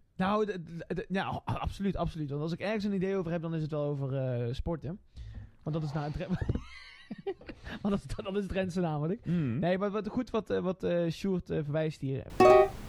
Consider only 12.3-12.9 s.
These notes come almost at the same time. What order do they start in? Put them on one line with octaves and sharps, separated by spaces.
F#4 D#5 G4